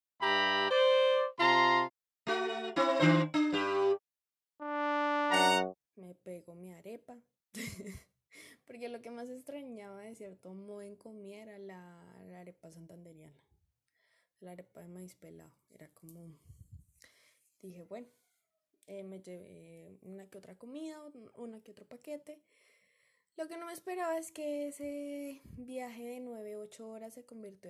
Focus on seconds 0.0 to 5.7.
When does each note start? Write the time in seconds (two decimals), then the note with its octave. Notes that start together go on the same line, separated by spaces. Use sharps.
0.21 G2 G4 E5 G5 A#5 B5
0.70 C5 D5
1.39 C3 F4 A5 A#5 C6
2.27 A3 F#4
2.76 C4 E4
2.99 D#3 D4 C5
3.34 D4
3.52 G2 G4
4.62 D4
5.31 F#2 F#5 A#5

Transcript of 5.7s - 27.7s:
me pego mi arepa, porque lo que más extrañaba de cierto modo en comida era la, arepa santanderiana, la arepa de maíz pelado, era como, dije, bueno, eh, me llevé una que otra comida, una que otro paquete. Lo que no me esperaba es que ese viaje de 9, 8 horas se convirtió